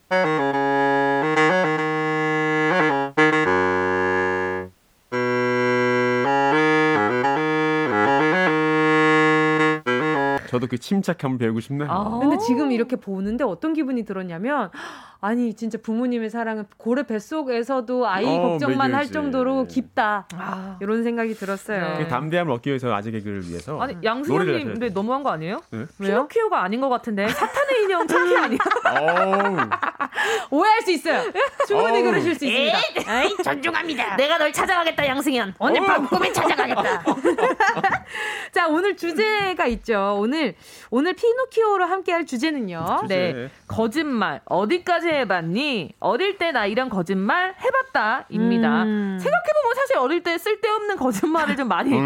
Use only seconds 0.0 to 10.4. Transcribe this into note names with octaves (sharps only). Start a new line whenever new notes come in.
F#3
D#3
C#3
C#3
D#3
D#3
F#3
D#3
D#3
F#3
D#3
C#3
D#3
D#3
F#2
B2
C#3
D#3
G#2
B2
C#3
D#3
B2
G#2
C#3
D#3
F#3
D#3
D#3
B2
D#3
C#3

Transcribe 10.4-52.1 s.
저도 그 침착 함 배우고 싶네요. 아. 근데 지금 이렇게 보는데 어떤 기분이 들었냐면, 아니 진짜 부모님의 사랑은 고래 뱃속에서도 아이 어, 걱정만 할 정도로 깊다 아. 이런 생각이 들었어요. 네. 담대함을 얻기 위해서 아재 개그를 위해서 아니 양승현님 근데 너무한 거 아니에요? 네? 피노키오가 아닌 것 같은데 사탄의 인형 차키 아니야? 오해할 수 있어요. 충분히 그러실 수 있습니다. 에이, 존중합니다. 내가 널 찾아가겠다 양승현. 오늘 밤 꿈에 찾아가겠다. 자 오늘 주제가 있죠. 오늘 오늘 피노키오로 함께할 주제는요. 주제. 네 거짓말 어디까지 해봤니? 어릴 때 나 이런 거짓말 해봤다입니다. 음. 생각해보면 사실 어릴 때 쓸데없는 거짓말을 좀 많이 음.